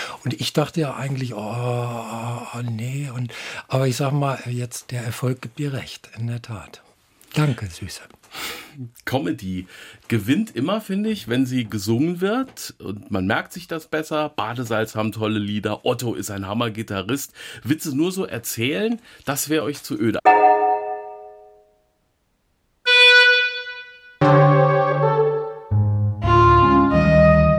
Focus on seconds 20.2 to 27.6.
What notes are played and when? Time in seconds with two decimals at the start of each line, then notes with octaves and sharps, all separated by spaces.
20.25 G#4 C5 D#5 F#5 A#5
22.86 B4
24.21 D3 G4 C5 C#5
25.03 A4
25.71 G#2
26.23 D1 D2 A2 F4
26.63 G#3 C#4
26.92 D2 D#3 G3 D#5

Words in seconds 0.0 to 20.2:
Und ich dachte ja eigentlich, oh, oh nee. Und, aber ich sag mal, jetzt der Erfolg gibt dir recht, in der Tat. Danke, Süße. Comedy gewinnt immer, finde ich, wenn sie gesungen wird und man merkt sich das besser. Badesalz haben tolle Lieder, Otto ist ein Hammer-Gitarrist. Witze nur so erzählen, das wäre euch zu öde.